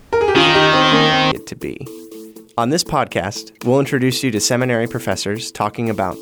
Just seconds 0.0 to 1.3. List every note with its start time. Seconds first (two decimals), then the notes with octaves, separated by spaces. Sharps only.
0.13 A#4
0.21 G#4
0.28 G4
0.35 D#3 C#4 F4
0.54 D#4 G4
0.72 C4 D#4
0.84 C4
0.92 A#3 C#4
1.11 C4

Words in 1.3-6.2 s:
it to be. On this podcast, we'll introduce you to seminary professors talking about